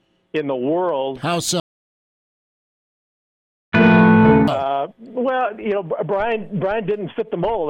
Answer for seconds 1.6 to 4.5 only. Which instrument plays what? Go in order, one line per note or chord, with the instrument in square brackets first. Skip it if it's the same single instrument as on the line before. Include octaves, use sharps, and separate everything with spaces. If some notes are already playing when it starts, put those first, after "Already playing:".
[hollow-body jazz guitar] A2 F3 A#3 [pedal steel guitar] A3 B4
[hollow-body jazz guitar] D#2 C#3 A4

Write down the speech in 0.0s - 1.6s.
in the world. How so?